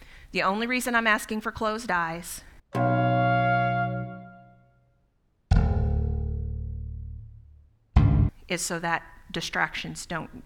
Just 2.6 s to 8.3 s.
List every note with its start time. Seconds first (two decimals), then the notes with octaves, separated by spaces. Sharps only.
2.75 B1 C#5 F5
5.51 D1 G1
7.96 G#1 C#2 G2